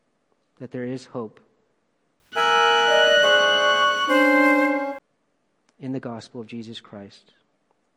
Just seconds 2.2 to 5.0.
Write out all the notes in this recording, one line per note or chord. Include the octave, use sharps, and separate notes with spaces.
A#4 E5 G#5 E6 F#6
D5 D#5
G#4 C5 E5 C#6
C#4 D4 C5